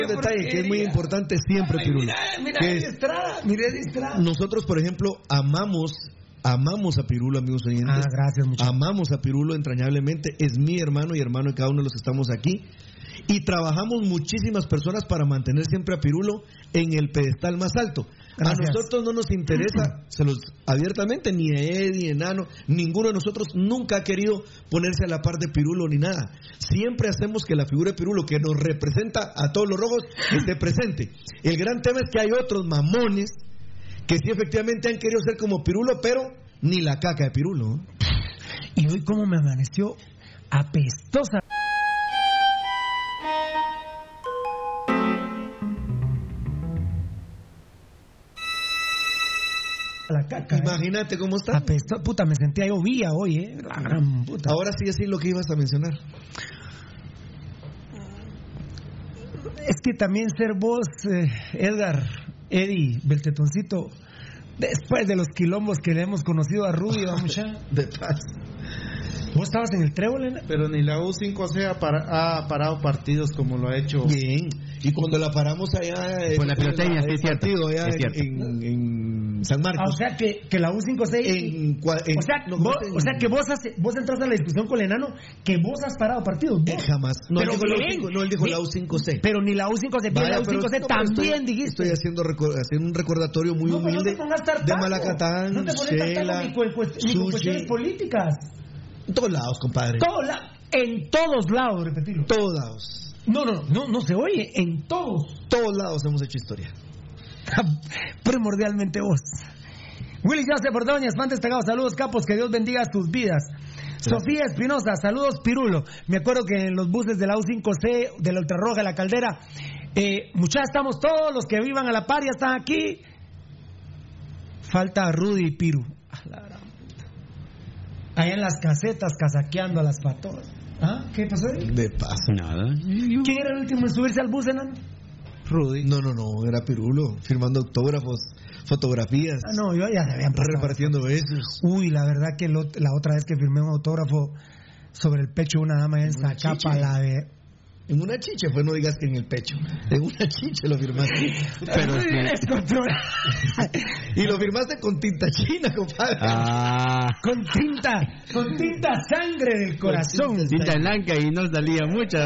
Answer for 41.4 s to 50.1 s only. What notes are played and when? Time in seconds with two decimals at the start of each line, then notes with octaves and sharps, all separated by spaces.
41.51 G#5
42.10 G5
42.64 B5
43.20 D#4
44.24 B4 C6
44.45 G#5
44.88 F#3 A3 C4 D#6 E6 B6
45.62 G#3
45.77 B1
45.89 B2
46.02 C3
46.15 D1
46.29 A#1
46.46 D2
46.63 E3
46.76 F2
46.90 G#1
48.40 E6 B6